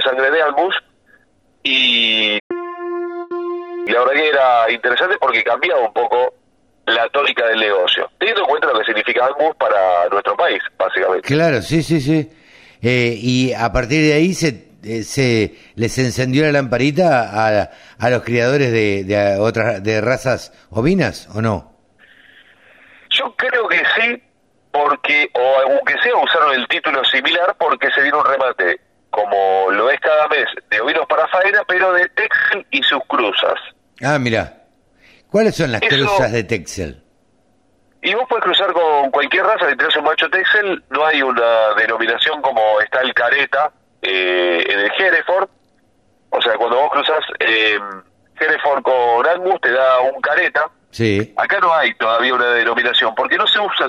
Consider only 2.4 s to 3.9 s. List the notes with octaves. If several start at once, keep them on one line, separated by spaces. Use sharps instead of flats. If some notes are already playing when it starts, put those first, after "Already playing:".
F4
F4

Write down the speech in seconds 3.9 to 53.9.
la verdad que era interesante porque cambiaba un poco la tónica del negocio, teniendo en cuenta lo que significa Angus para nuestro país, básicamente. Claro, sí, sí, sí. Eh, y a partir de ahí se, eh, se les encendió la lamparita a, a los criadores de, de otras de razas ovinas, ¿o no? Yo creo que sí, porque, o aunque sea usaron el título similar, porque se dieron un remate, como lo es cada mes, de ovinos para faena, pero de Texel y sus cruzas. Ah, mira. ¿Cuáles son las Eso- cruzas de Texel? Y vos puedes cruzar con cualquier raza, si tenés un macho Texel, no hay una denominación como está el careta eh, en el Hereford. O sea, cuando vos cruzas eh, Hereford con Angus, te da un careta. Sí. Acá no hay todavía una denominación, porque no se usa